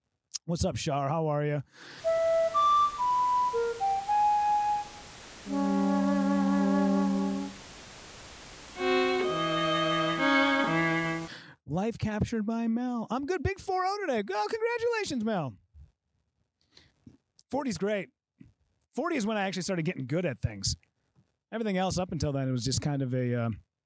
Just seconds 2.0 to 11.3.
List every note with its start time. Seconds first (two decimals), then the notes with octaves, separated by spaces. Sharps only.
2.05 E5
2.54 D6
2.99 B5
3.53 A#4
3.80 G5
4.08 G#5
5.47 G3 C#4
8.78 C4 F#4
9.25 E3 D#5
10.20 C#4 D#4
10.67 E3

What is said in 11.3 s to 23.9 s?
Life captured by Mel. I'm good. Big 4 0 today. Oh, congratulations, Mel. 40's great. 40 is when I actually started getting good at things. Everything else up until then, it was just kind of a, uh,